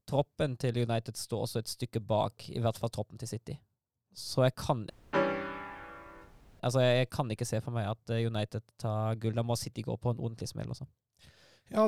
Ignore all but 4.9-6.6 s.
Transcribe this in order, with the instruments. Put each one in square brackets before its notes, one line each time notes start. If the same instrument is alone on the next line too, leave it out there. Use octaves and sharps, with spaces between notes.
[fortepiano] G2 E3 G3 C#4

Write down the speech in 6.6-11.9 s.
altså, jeg kan ikke se for meg at United tar gull. Da må City gå på en ordentlig smell også. Ja,